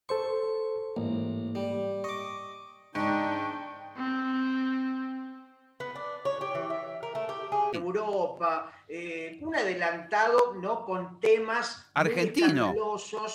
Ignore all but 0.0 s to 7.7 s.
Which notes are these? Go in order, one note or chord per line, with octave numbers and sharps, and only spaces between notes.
A4 C5 C6 C#6
A1 G#2 A#3
G3
D#5 C#6 D6
G#2 D4 D#4 G5 C#6
C4
B3
D4
C#5
G4
E3
E5
A#4
A3
G4
G#4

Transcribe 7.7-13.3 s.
Europa, eh, un adelantado, ¿no? Con temas argentino,